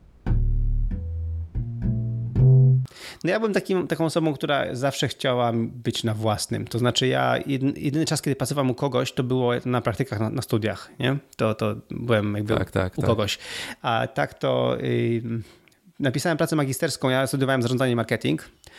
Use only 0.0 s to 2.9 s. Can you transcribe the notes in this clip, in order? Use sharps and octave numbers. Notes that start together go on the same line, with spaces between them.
D1
E2
A#2
A#1 A3
C3 A#3